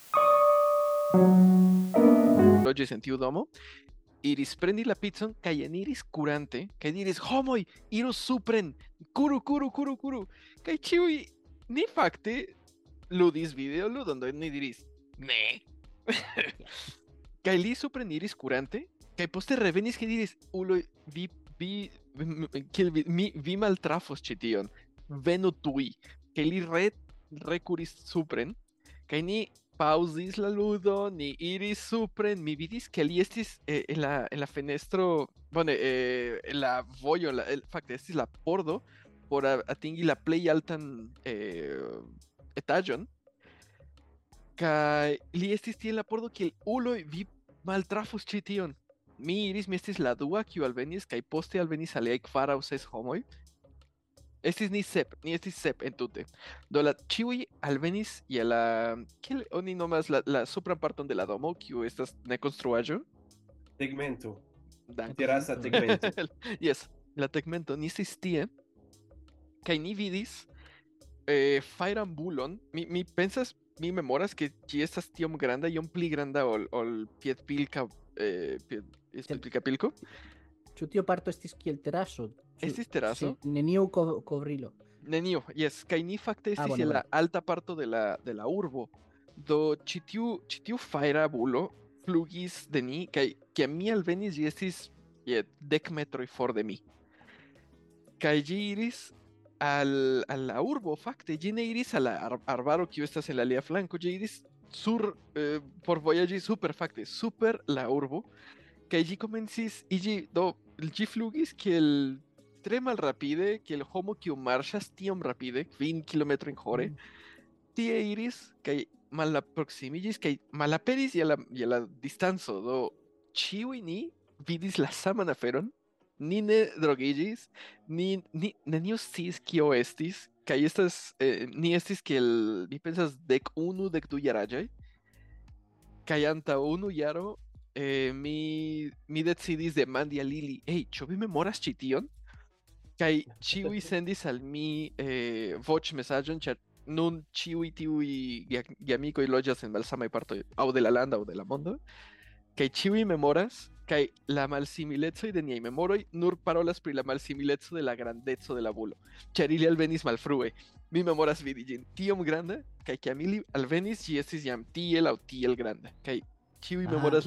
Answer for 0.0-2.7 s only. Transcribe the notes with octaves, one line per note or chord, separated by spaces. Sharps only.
D5 C#6 D#6
F#3
A#3 B3 D4 A#4 D#5 E5
G2 G#3 F#4